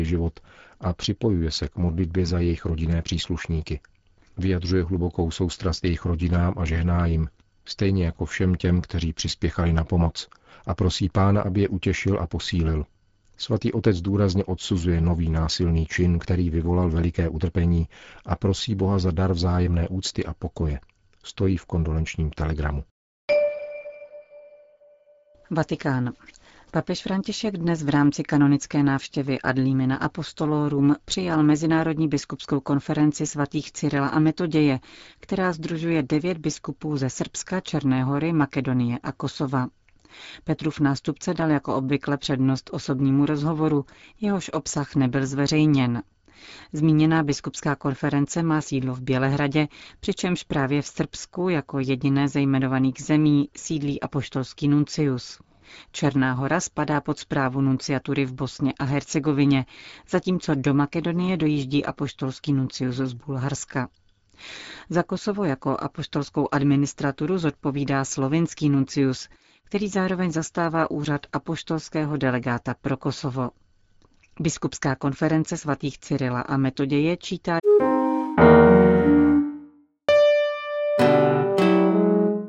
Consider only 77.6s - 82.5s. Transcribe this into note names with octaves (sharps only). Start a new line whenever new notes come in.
G#4
C4 D#4
E2 D#3 A#3
F#3
D4
D5
B2 D3 G3
F#3 E4
G#3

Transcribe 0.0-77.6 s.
život a připojuje se k modlitbě za jejich rodinné příslušníky. Vyjadřuje hlubokou soustrast jejich rodinám a žehná jim, stejně jako všem těm, kteří přispěchali na pomoc a prosí pána, aby je utěšil a posílil. Svatý otec důrazně odsuzuje nový násilný čin, který vyvolal veliké utrpení a prosí Boha za dar vzájemné úcty a pokoje. Stojí v kondolenčním telegramu. Vatikán. Papež František dnes v rámci kanonické návštěvy Adlímina Apostolorum přijal Mezinárodní biskupskou konferenci svatých Cyrila a Metoděje, která združuje devět biskupů ze Srbska, Černé hory, Makedonie a Kosova. Petrův nástupce dal jako obvykle přednost osobnímu rozhovoru, jehož obsah nebyl zveřejněn. Zmíněná biskupská konference má sídlo v Bělehradě, přičemž právě v Srbsku jako jediné ze jmenovaných zemí sídlí apoštolský nuncius. Černá hora spadá pod zprávu nunciatury v Bosně a Hercegovině, zatímco do Makedonie dojíždí apoštolský nuncius z Bulharska. Za Kosovo jako apoštolskou administraturu zodpovídá slovinský nuncius, který zároveň zastává úřad apoštolského delegáta pro Kosovo. Biskupská konference svatých Cyrila a Metoděje čítá